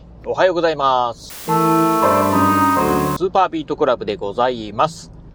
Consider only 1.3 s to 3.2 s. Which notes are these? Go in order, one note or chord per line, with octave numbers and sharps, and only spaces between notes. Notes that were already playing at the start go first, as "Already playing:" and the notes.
E3 A3 A#4 A5
G2 C5 D5 B5
F#2 D#4 B5
D2 F#3 C5 C6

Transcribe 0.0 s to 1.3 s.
おはようございます。